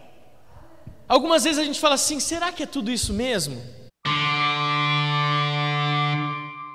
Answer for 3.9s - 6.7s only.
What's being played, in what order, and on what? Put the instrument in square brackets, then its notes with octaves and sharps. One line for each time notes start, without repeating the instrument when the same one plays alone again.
[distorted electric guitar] D3 [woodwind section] C6 D6